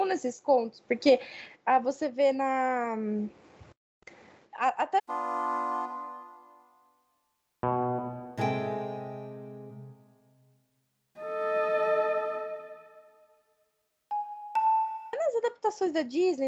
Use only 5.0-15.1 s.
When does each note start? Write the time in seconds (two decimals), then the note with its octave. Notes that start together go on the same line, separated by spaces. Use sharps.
5.08 B3 D4 F4
7.63 B2
8.37 C3 G#3 G#4 A4 G5
11.20 A4 D#5
14.11 G#5
14.55 A5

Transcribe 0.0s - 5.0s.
nesses contos, porque ah, você vê na até